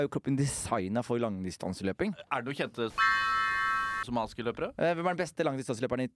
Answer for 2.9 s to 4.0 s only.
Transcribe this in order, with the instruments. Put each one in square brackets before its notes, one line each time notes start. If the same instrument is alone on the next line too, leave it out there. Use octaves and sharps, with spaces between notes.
[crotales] C#6 E6 G6 A6 A#6 C7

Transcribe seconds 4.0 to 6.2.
somaliske løpere? Uh, hvem er den beste langdistanseløperen